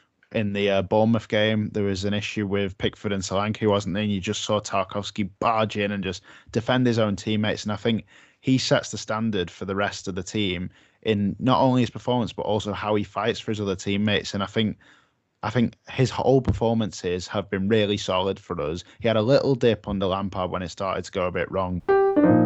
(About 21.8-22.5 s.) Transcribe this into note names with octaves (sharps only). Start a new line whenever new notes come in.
G4
D4
A#2 F3 D#4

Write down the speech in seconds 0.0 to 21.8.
In the uh, Bournemouth game, there was an issue with Pickford and Solanke, wasn't there? And you just saw Tarkowski barge in and just defend his own teammates. And I think he sets the standard for the rest of the team in not only his performance but also how he fights for his other teammates. And I think I think his whole performances have been really solid for us. He had a little dip under Lampard when it started to go a bit wrong,